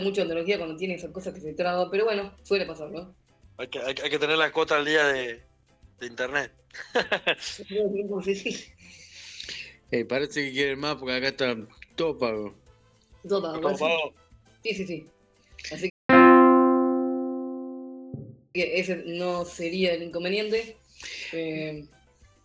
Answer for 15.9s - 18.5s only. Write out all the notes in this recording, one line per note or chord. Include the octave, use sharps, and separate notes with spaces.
C4 F4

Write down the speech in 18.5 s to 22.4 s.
que ese no sería el inconveniente. Eh,